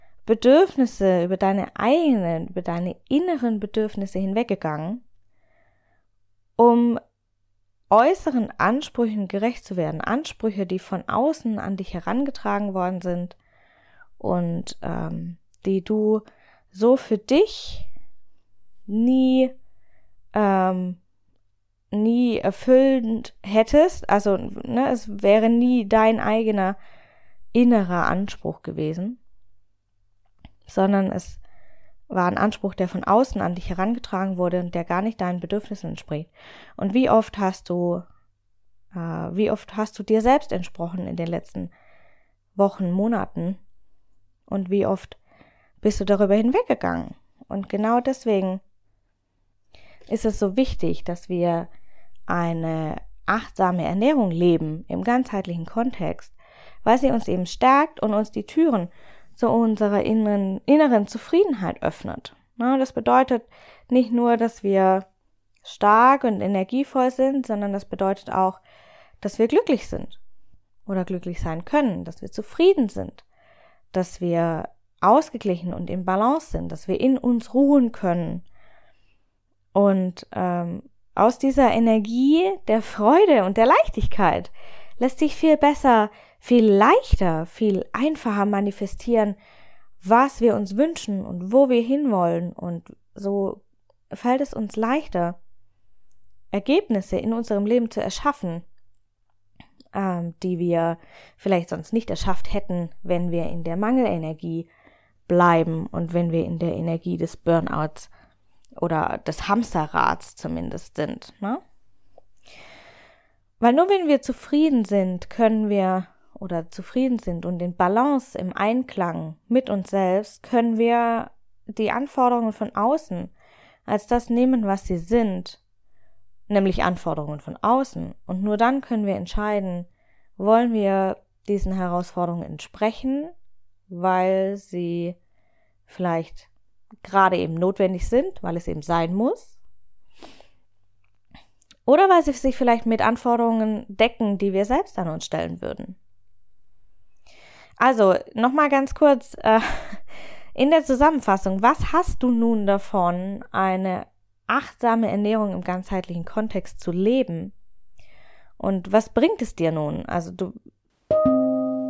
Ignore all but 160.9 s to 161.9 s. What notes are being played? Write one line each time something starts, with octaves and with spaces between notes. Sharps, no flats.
D#5
C4